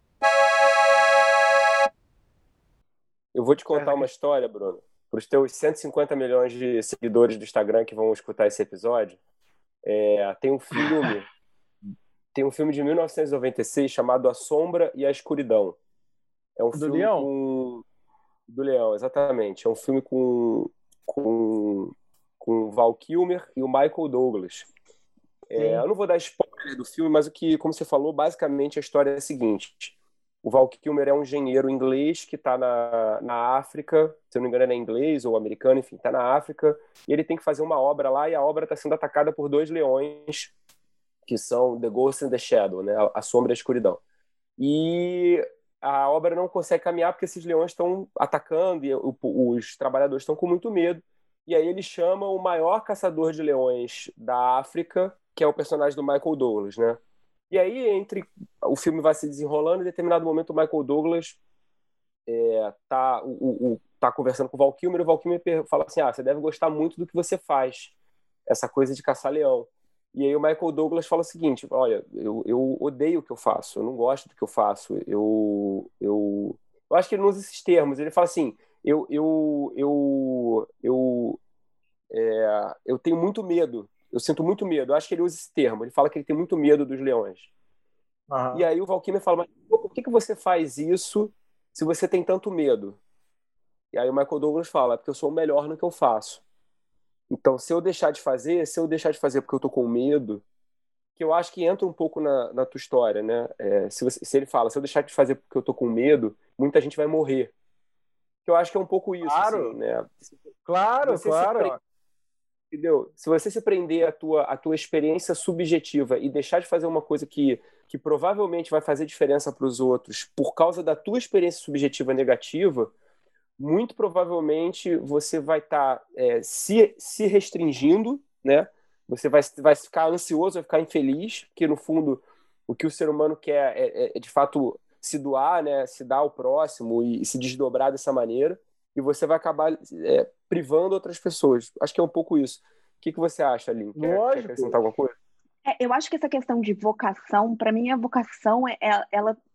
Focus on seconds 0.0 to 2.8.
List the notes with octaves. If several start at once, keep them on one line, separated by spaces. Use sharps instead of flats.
C#5 E5 G#5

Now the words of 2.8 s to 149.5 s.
Eu vou te contar uma história, Bruno para os teus 150 milhões de seguidores do Instagram que vão escutar esse episódio, é, tem um filme, tem um filme de 1996 chamado A Sombra e a Escuridão. É um do filme Leão? com Do Leão, exatamente. É um filme com, com, com o Val Kilmer e o Michael Douglas. É, eu não vou dar spoiler do filme, mas o que, como você falou, basicamente a história é a seguinte: o Val Kilmer é um engenheiro inglês que está na, na África, se não me engano é inglês ou americano, enfim, está na África, e ele tem que fazer uma obra lá, e a obra está sendo atacada por dois leões, que são The Ghost and the Shadow, né, a sombra e a escuridão. E a obra não consegue caminhar porque esses leões estão atacando e os trabalhadores estão com muito medo. E aí ele chama o maior caçador de leões da África, que é o personagem do Michael Douglas, né? E aí, entre o filme vai se desenrolando, em determinado momento o Michael Douglas é, tá, o, o, tá conversando com o Val Kilmer, e o Val Kilmer fala assim, ah, você deve gostar muito do que você faz, essa coisa de caçar leão. E aí o Michael Douglas fala o seguinte, olha, eu, eu odeio o que eu faço, eu não gosto do que eu faço, eu, eu, eu acho que ele não usa esses termos, ele fala assim, eu, eu, eu, eu, é, eu tenho muito medo eu sinto muito medo. Eu acho que ele usa esse termo. Ele fala que ele tem muito medo dos leões. Uhum. E aí o Valkyrie fala, mas por que, que você faz isso se você tem tanto medo? E aí o Michael Douglas fala, é porque eu sou o melhor no que eu faço. Então, se eu deixar de fazer, se eu deixar de fazer porque eu tô com medo, que eu acho que entra um pouco na, na tua história, né? É, se, você, se ele fala, se eu deixar de fazer porque eu tô com medo, muita gente vai morrer. Que eu acho que é um pouco isso, claro. Assim, né? Claro, você claro entendeu? Se você se prender à tua, à tua experiência subjetiva e deixar de fazer uma coisa que, que provavelmente vai fazer diferença para os outros por causa da tua experiência subjetiva negativa, muito provavelmente você vai estar tá, é, se, se restringindo, né? Você vai, vai ficar ansioso, vai ficar infeliz, porque no fundo o que o ser humano quer é, é, é de fato se doar, né? Se dar ao próximo e, e se desdobrar dessa maneira e você vai acabar é, privando outras pessoas. Acho que é um pouco isso. O que, que você acha, Aline? Quer, Lógico. quer acrescentar alguma coisa? É, eu acho que essa questão de vocação, para mim, a vocação, é, ela,